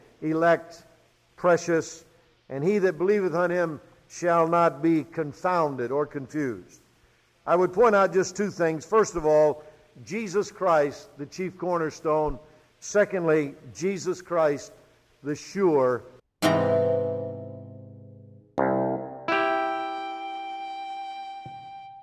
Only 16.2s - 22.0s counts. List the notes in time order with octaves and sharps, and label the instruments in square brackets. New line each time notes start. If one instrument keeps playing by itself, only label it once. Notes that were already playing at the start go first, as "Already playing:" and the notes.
[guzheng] G#2 C3 E3 B3 C4 A#5
[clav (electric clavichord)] C2
[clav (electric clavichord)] E4 G4 [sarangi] G5